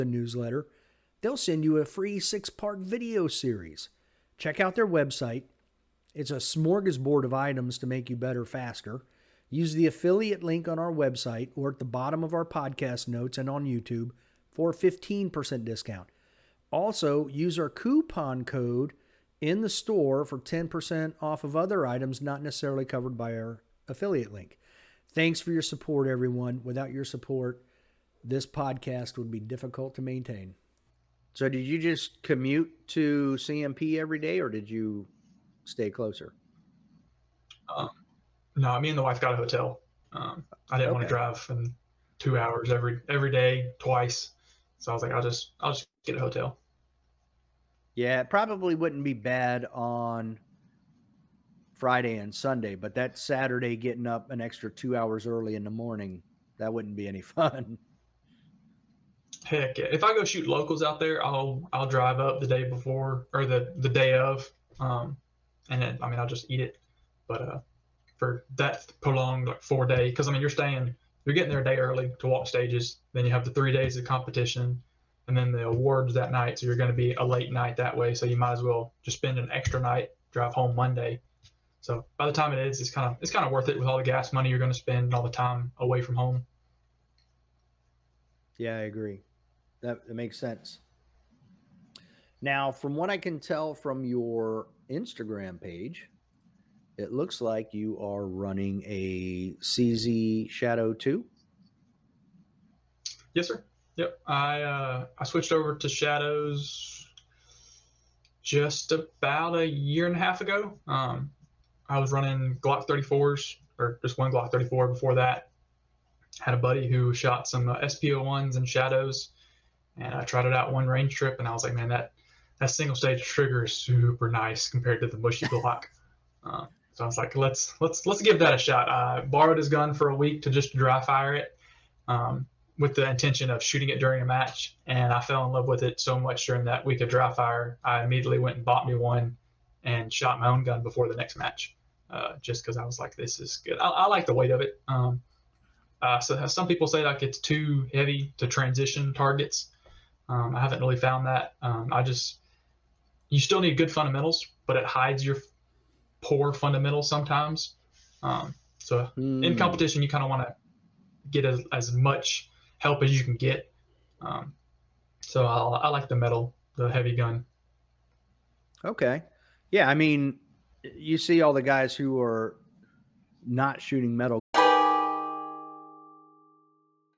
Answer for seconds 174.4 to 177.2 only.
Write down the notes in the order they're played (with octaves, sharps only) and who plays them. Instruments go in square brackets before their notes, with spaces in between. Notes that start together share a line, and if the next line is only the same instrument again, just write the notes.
[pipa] D#3 G4 G#4 B4